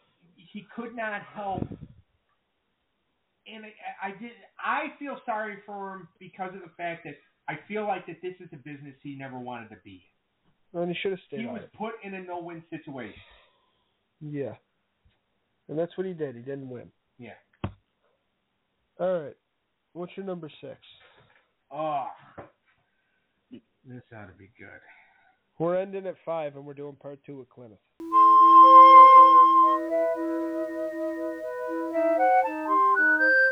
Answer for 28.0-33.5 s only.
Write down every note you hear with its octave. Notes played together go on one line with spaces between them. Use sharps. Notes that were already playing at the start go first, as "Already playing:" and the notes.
Already playing: E4
A4 C6
E4
C5
B4
E4
E4
B4 D#5
B4 E5
E4 D#5
B4
E4
E4
B4
B4
E4
D#4 E5
C5 F#5
D#4 A5
G4 C6
D#4 F#6
C5 G6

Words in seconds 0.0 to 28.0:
he could not help. And I, I did. I feel sorry for him because of the fact that I feel like that this is a business he never wanted to be. and he should have stayed He was it. put in a no-win situation. Yeah, and that's what he did. He didn't win. Yeah. All right, what's your number six? Oh, this ought to be good. We're ending at five, and we're doing part two with Clemens.